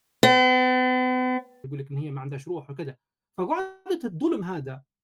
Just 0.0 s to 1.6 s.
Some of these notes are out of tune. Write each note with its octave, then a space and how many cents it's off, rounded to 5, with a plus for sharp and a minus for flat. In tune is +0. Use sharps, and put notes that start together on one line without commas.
B3 +45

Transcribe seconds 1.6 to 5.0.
يقول لك إن هي ما عندهاش روح وكذا. فقعدت الظلم هذا.